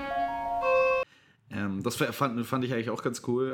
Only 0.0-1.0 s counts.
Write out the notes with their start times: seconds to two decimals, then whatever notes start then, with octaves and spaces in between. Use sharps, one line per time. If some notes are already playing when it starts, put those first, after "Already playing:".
Already playing: C#4 C#6
0.11 F5
0.28 A#5
0.46 F5
0.62 C5 C#6
0.79 C#6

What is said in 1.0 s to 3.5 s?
Ähm, das fand, fand ich eigentlich auch ganz cool.